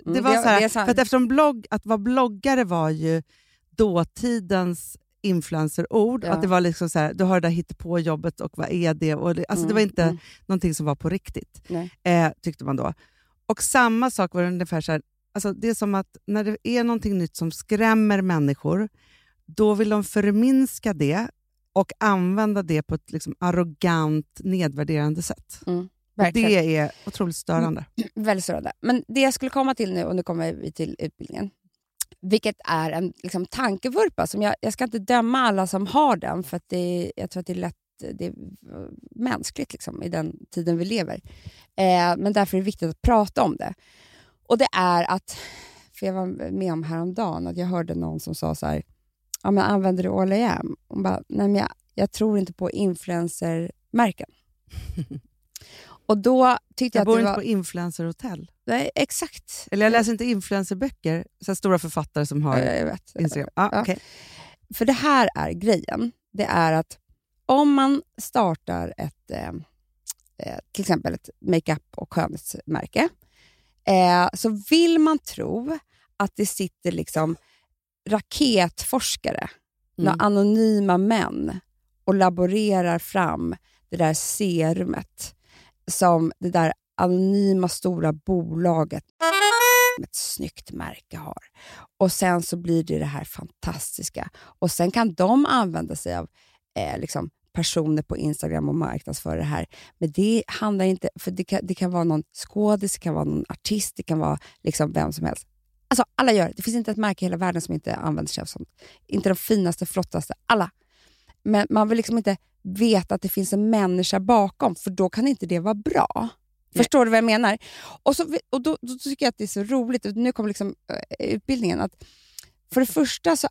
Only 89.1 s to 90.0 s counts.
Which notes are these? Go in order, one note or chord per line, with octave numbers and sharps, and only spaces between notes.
E4
G4
G#4
A#4
B4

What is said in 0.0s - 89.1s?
det Mm, var det- så här, det För att eftersom blogg, att vara bloggare var ju dåtidens influencerord. Ja. Att det var liksom så här, du har det där hittepå-jobbet och vad är det? Och det alltså det Mm, var inte mm. någonting som var på riktigt, eh, tyckte man då. Och samma sak var det ungefär så här, alltså det är som att när det är någonting nytt som skrämmer människor, då vill de förminska det och använda det på ett liksom arrogant, nedvärderande sätt. Mm, Verkligen. det är otroligt störande. Väldigt störande. Men det jag skulle komma till nu, och nu kommer vi till utbildningen, vilket är en liksom, tankevurpa. Som jag, jag ska inte döma alla som har den, för att det, jag tror att det är lätt det är mänskligt liksom, i den tiden vi lever. Eh, men därför är det viktigt att prata om det. Och det är att, för jag var med om häromdagen, att jag hörde någon som sa så här, ja, men använder du All I am? Hon bara, nej men jag, jag tror inte på influencermärken. Och då tyckte jag, Jag bor inte var... på influencerhotell. Nej, exakt. Eller jag läser inte influencerböcker, så stora författare som har Ja, jag vet. Instagram. Ah, Ja. okej. För det här är grejen. Det är att om man startar ett, eh, eh, till exempel ett makeup och skönhetsmärke, eh, så vill man tro att det sitter liksom raketforskare, Mm. anonyma män och laborerar fram det där serumet som det där anonyma stora bolaget